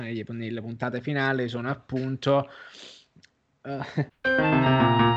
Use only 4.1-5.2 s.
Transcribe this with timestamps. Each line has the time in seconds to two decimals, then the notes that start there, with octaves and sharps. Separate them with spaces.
4.24 C4 G6
4.38 D#3 A5
4.52 C3
4.61 A#5
4.66 C3
4.80 A#2
4.99 A#2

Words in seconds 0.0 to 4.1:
nelle, nelle puntate finali sono appunto... Uh,